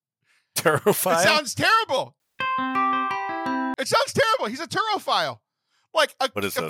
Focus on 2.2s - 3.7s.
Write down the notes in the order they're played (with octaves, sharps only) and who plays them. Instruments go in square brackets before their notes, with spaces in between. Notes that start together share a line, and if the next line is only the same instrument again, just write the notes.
[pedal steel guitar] C5 [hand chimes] C6
[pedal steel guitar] C4
[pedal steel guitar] G4 [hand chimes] D6
[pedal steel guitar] C5
[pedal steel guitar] G4 [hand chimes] B5
[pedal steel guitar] E4
[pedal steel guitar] C4 [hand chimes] B5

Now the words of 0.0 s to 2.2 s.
Terrifying. It sounds terrible.